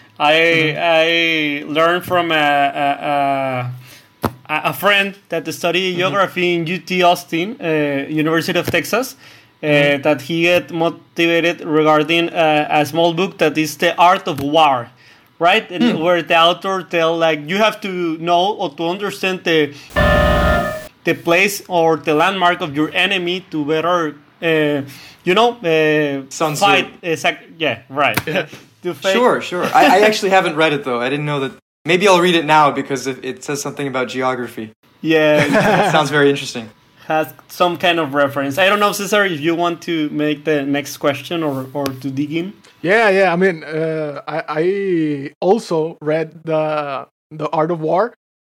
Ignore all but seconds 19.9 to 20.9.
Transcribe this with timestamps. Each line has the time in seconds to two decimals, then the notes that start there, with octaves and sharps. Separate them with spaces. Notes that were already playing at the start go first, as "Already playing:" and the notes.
19.97 D1 A#1 D#2 F4 F#4 D5 D#5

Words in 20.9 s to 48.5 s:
the place or the landmark of your enemy to better you know, uh, Sun fight. Exact, yeah, right. Yeah. sure, sure. I, I, actually haven't read it though. I didn't know that. Maybe I'll read it now because it, it says something about geography. Yeah, sounds very interesting. Has some kind of reference. I don't know, Cesar, if you want to make the next question or, or to dig in. Yeah, yeah. I mean, uh, I, I also read the the Art of War,